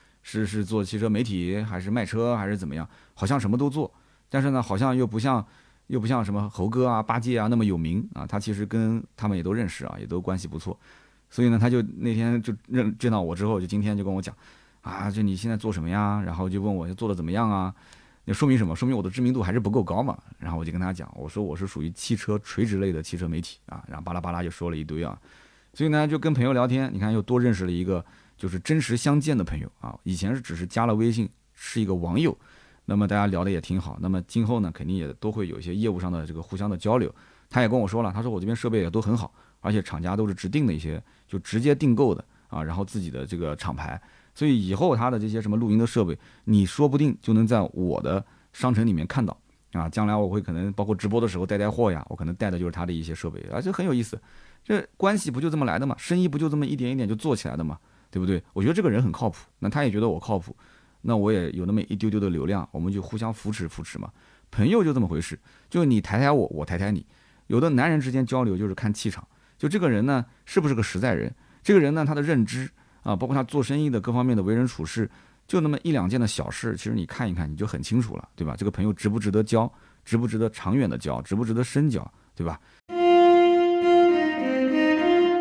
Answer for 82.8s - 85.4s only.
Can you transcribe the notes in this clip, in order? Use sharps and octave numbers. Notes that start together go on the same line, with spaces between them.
F4
F4
D#4
C4
D#4
F4